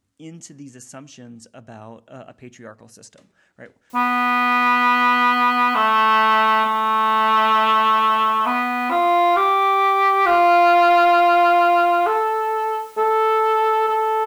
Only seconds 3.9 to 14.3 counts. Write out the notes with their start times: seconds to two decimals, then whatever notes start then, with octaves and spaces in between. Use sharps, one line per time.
3.95 B3
5.75 A3
6.65 A3
8.46 B3
8.90 F4
9.36 G4
10.26 F4
12.06 A4
12.97 A4
13.88 A4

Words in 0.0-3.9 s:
into these assumptions about uh, a patriarchal system, right?